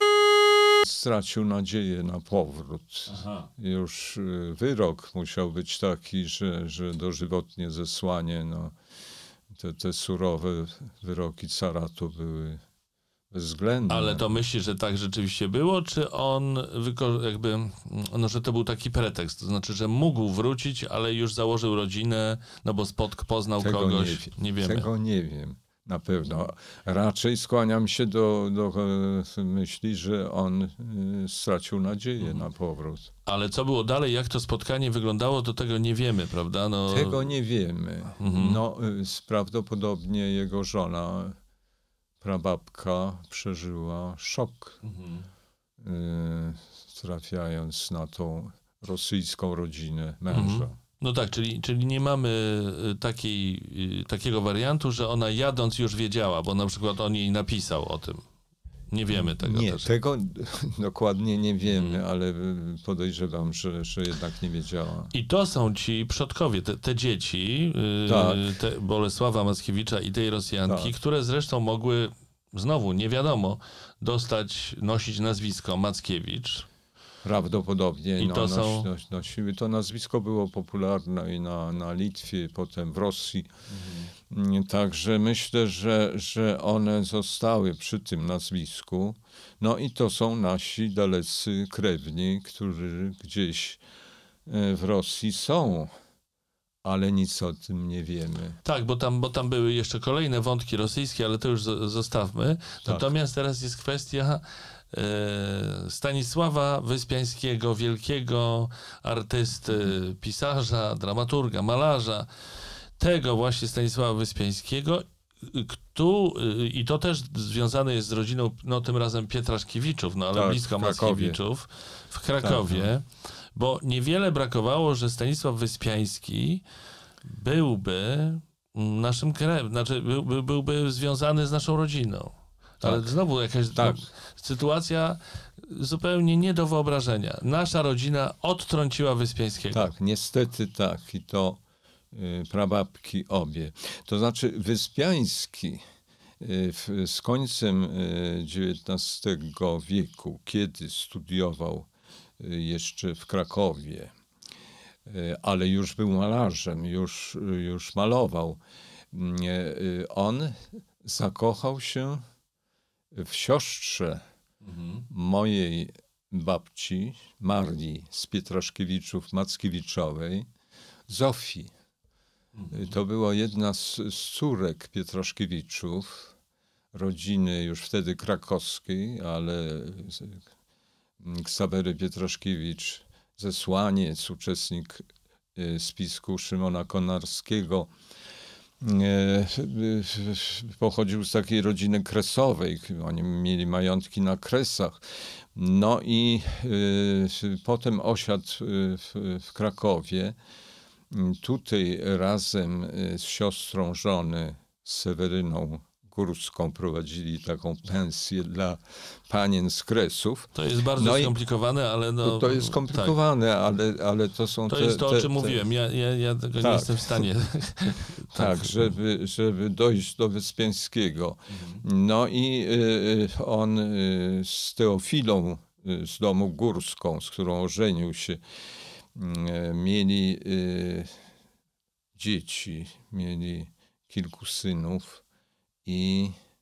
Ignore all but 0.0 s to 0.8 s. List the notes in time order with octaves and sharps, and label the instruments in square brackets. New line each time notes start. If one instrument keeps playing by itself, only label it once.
[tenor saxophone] G#4